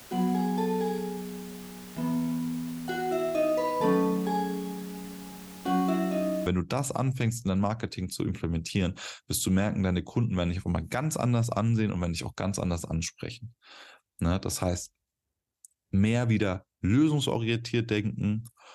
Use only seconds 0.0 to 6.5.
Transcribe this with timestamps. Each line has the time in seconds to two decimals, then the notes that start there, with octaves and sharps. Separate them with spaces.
0.11 F#3 B3 F#4 F#5
0.34 G#4 G#5
0.58 A4 A5
0.81 G#4 G#5
1.96 E3 B3
2.88 F#4 F#5
3.11 E4 E5
3.35 D#4 D#5
3.57 B4 B5
3.80 D#3 F#3 A3 C#4 A4 A5
4.27 G#4 G#5
5.65 F#3 C#4 F#4 F#5
5.88 E4 E5
6.11 D#4 D#5